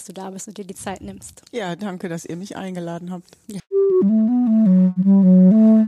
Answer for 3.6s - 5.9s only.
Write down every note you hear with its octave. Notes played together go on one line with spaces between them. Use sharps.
G4
F#4
G3
A3
B3
A3
F#3
F#3
G3
F#3
A3